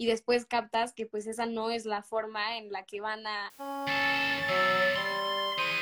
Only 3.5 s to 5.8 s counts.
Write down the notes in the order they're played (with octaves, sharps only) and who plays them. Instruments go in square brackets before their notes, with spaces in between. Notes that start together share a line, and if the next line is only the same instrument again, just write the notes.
[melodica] C#4
[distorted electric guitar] D#2 A4 [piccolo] A6
[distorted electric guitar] E2 B2 [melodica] F#3 E6
[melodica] G3 [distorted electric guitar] C6
[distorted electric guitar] E4 G#4 [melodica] C5 [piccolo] D#7